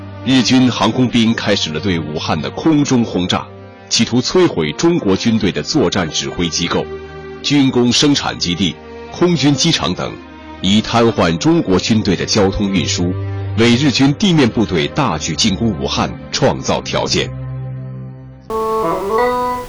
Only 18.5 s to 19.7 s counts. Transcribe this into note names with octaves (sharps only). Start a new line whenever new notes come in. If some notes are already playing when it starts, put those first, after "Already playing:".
Already playing: A3
E3
F#3
G3
A3
B3